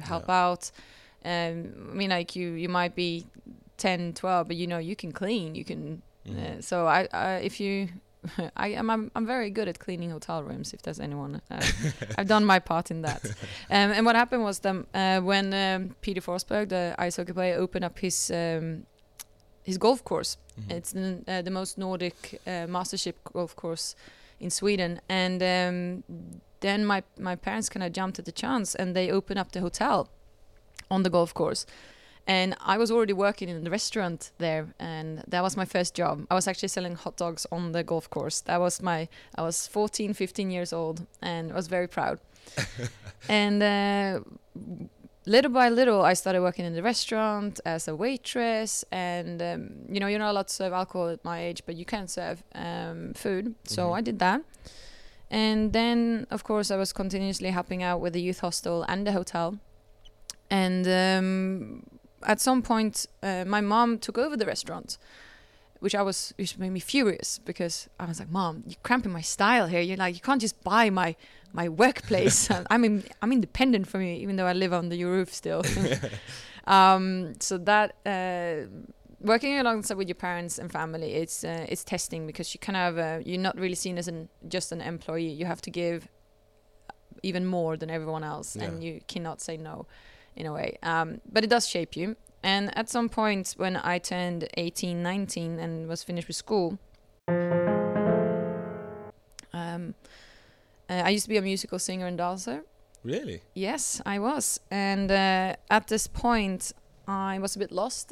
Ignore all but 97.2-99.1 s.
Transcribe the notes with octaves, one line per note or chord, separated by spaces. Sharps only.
F3
F3
G#3
G#3
F3 A3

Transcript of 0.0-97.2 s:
You help out. Um, I mean, like you, you might be 10, 12, but you know, you can clean. You can. Mhm. Uh, so I, I, if you, I am, I'm, I'm very good at cleaning hotel rooms. If there's anyone, uh, I've done my part in that. Um, and what happened was that uh, when um, Peter Forsberg, the ice hockey player, opened up his um, his golf course. Mhm. It's the, uh, the most Nordic uh, mastership golf course in Sweden, and um, then my my parents kind of jumped at the chance, and they opened up the hotel on the golf course. And I was already working in the restaurant there, and that was my first job. I was actually selling hot dogs on the golf course. That was my. I was 14, 15 years old, and I was very proud. and uh, little by little, I started working in the restaurant as a waitress, and um, you know, you're not allowed to serve alcohol at my age, but you can serve um, food. So Mhm. I did that, and then of course I was continuously helping out with the youth hostel and the hotel, and um, at some point, uh, my mom took over the restaurant. Which I was, which made me furious because I was like, "Mom, you're cramping my style here. You're like, you can't just buy my my workplace. I'm in, I'm independent from you, even though I live under your roof still. um, so that uh, working alongside with your parents and family, it's uh, it's testing because you kind of uh, you're not really seen as an just an employee. You have to give even more than everyone else, and you cannot say no, in a way. Um, but it does shape you. And at some point when I turned 18, 19 and was finished with school,